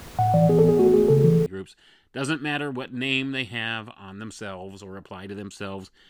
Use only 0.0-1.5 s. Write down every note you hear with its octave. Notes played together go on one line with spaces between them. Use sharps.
A2 F#5
E3 D5
B3 G#4
A4
B3
G#4
A3 F#4
A3 G#4
C#3 A4
E3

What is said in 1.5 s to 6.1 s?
groups. Doesn't matter what name they have on themselves or apply to themselves,